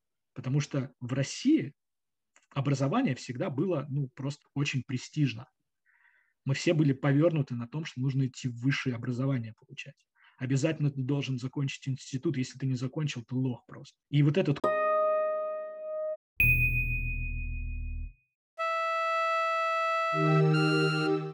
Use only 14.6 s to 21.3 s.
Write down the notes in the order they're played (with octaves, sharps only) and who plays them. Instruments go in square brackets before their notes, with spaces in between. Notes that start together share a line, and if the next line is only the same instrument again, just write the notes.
[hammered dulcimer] D#5
[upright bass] D#1 B2 [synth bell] D#7
[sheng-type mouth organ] E5
[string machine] D#3 G4 E6
[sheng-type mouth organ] F6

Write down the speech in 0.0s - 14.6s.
Потому что в России образование всегда было ну, просто очень престижно. Мы все были повернуты на том, что нужно идти в высшее образование получать обязательно ты должен закончить институт, если ты не закончил, ты лох просто. И вот этот